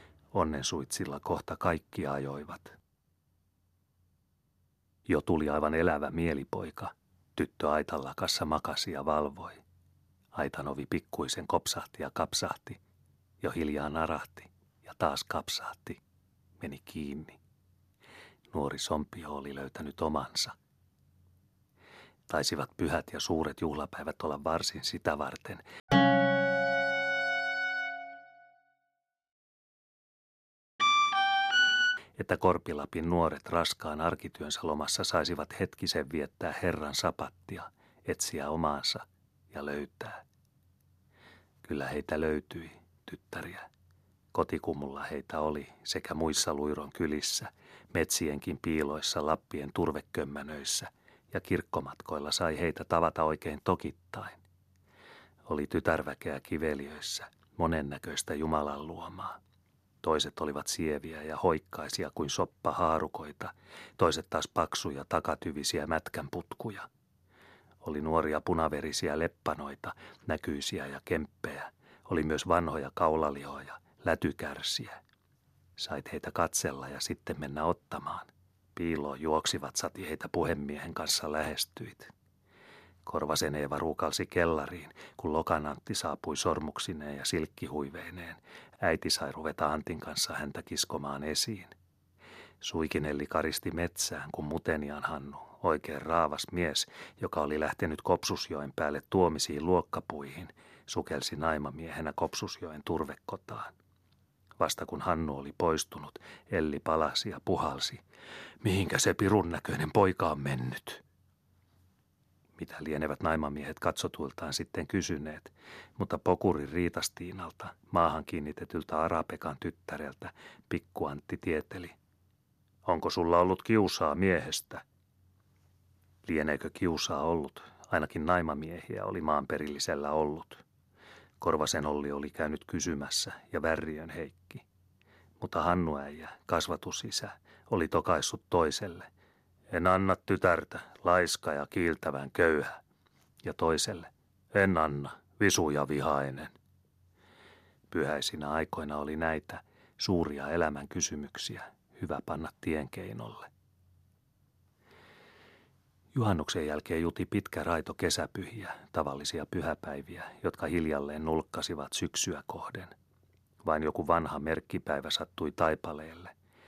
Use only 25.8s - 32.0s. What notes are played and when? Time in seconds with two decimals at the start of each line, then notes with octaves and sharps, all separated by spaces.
25.92 C3 F#3 G3 C#4 F5 F#5
30.80 D6
31.15 G5
31.52 F#6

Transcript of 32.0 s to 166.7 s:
että Korpilapin nuoret raskaan arkityönsä lomassa saisivat hetkisen viettää Herran sapattia, etsiä omaansa ja löytää. Kyllä heitä löytyi, tyttäriä. Kotikumulla heitä oli sekä muissa luiron kylissä, metsienkin piiloissa Lappien turvekömmänöissä ja kirkkomatkoilla sai heitä tavata oikein tokittain. Oli tytärväkeä kiveliöissä, monennäköistä Jumalan luomaa. Toiset olivat sieviä ja hoikkaisia kuin soppa haarukoita, toiset taas paksuja takatyvisiä mätkän putkuja. Oli nuoria punaverisiä leppanoita, näkyisiä ja kemppejä. Oli myös vanhoja kaulalihoja– lätykärsiä. Sait heitä katsella ja sitten mennä ottamaan. Piiloon juoksivat sati heitä puhemiehen kanssa lähestyit. Korvasen Eeva ruukalsi kellariin, kun Lokanantti saapui sormuksineen ja silkkihuiveineen. Äiti sai ruveta Antin kanssa häntä kiskomaan esiin. Suikinelli karisti metsään, kun Mutenian Hannu, oikein raavas mies, joka oli lähtenyt Kopsusjoen päälle tuomisiin luokkapuihin, sukelsi naimamiehenä Kopsusjoen turvekotaan. Vasta kun Hannu oli poistunut, Elli palasi ja puhalsi. Mihinkä se pirun näköinen poika on mennyt? Mitä lienevät naimamiehet katsotuiltaan sitten kysyneet, mutta Pokurin Riitastiinalta, maahan kiinnitetyltä Arapekan tyttäreltä, pikkuantti tieteli. Onko sulla ollut kiusaa miehestä? Lieneekö kiusaa ollut? Ainakin naimamiehiä oli maanperillisellä ollut. Korvasen Olli oli käynyt kysymässä ja Värriön Heikki. Mutta Hannu äijä, kasvatusisä, oli tokaissut toiselle. En anna tytärtä, laiska ja kiiltävän köyhä. Ja toiselle, en anna, visu ja vihainen. Pyhäisinä aikoina oli näitä suuria elämän kysymyksiä, hyvä panna tienkeinolle. Juhannuksen jälkeen juti pitkä raito kesäpyhiä, tavallisia pyhäpäiviä, jotka hiljalleen nulkkasivat syksyä kohden. Vain joku vanha merkkipäivä sattui taipaleelle.